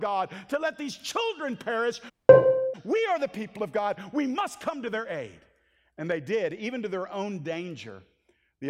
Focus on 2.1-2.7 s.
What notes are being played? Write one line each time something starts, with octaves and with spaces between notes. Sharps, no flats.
C5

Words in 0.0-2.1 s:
God to let these children perish.